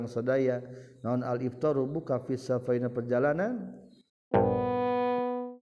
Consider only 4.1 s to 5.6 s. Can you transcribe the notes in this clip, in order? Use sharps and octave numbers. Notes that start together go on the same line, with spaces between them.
A#1 G2 B3